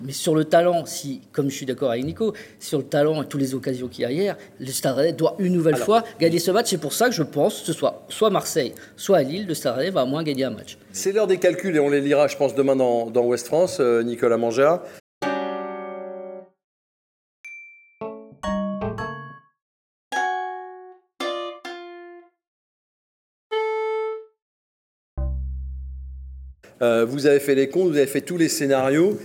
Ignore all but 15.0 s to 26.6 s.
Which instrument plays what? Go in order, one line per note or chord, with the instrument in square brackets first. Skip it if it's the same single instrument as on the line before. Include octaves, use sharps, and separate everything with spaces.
[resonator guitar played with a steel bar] F#3 G3 C#4 D4
[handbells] D7
[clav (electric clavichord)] A3 C#4
[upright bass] G3 E4 [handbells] D#5 C#6 [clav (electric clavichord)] F#5 A#5
[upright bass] A2 F#3 [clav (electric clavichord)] G#3 A3 G4
[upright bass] C#3 [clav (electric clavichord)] A3 A#3 A4 [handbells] C#6 G#6
[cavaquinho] F#4 G#5
F4 D5 D#5
F4
[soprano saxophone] A4
[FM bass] C2